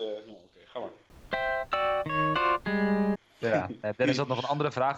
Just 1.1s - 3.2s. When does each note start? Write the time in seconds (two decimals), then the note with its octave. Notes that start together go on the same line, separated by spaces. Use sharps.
1.33 C5 E5 G5
1.73 F#4 D5 G5 E6
2.06 D#3 C#5
2.36 F4 F#4 C5 D5 F#5
2.66 G3 G#3 G#4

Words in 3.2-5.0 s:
Ja, eh, Dennis had nog een andere vraag.